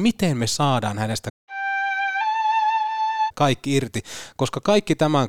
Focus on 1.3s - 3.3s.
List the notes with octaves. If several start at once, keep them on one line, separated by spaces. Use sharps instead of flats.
G5
A5
A5